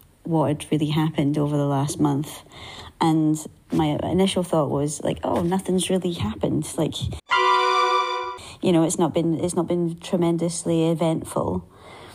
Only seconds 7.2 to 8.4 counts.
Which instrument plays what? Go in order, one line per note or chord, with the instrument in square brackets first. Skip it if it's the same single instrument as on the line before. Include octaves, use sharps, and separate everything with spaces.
[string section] F#4 B4 D6 [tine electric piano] B5 C6 F6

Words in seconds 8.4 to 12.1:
you know, it's not been it's not been tremendously eventful.